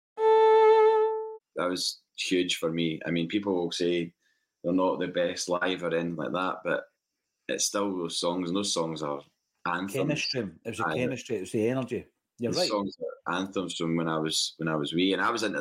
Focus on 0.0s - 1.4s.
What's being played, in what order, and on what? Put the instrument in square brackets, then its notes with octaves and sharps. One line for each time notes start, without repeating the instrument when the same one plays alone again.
[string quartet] A4